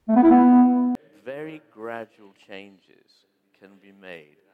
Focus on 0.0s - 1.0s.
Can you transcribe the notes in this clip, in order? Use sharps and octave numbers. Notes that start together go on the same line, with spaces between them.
A3
B3
E4
B3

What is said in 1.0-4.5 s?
Very gradual changes can be made